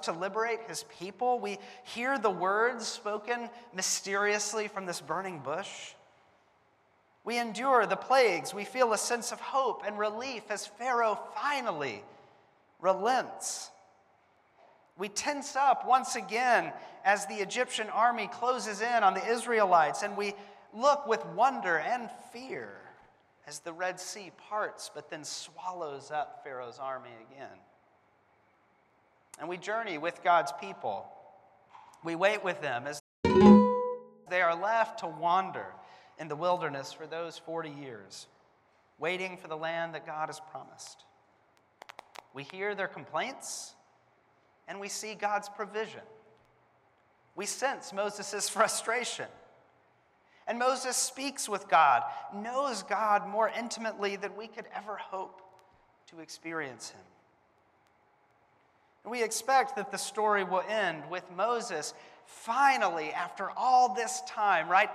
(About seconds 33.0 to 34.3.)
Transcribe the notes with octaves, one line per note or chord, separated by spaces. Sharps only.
A#4
B4
F#4
G#3
B4